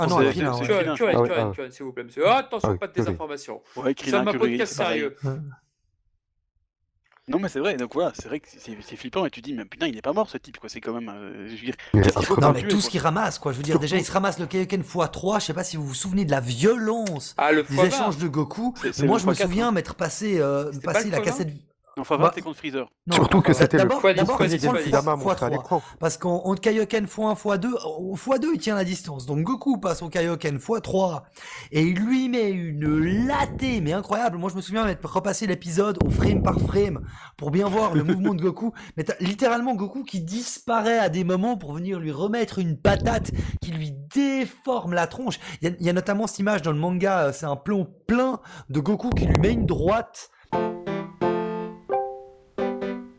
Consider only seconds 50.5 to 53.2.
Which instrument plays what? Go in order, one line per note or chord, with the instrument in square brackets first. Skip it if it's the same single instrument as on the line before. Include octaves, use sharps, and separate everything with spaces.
[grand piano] F3 A3 [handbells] F4 C5 F5 A5
[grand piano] E3 G3
[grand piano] F3 A3 [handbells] F4 C5 F5 A5
[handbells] G4 C5 G5
[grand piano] G3 B3 [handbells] G4 C5 G5
[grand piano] G3 B3